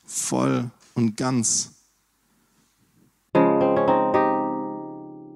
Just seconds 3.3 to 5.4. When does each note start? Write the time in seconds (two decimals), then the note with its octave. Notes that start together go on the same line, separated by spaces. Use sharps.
3.35 C#3 F3 G#3
3.61 C4
3.76 C#4
3.88 C4 D#4
4.14 D#4 G4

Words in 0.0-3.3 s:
voll und ganz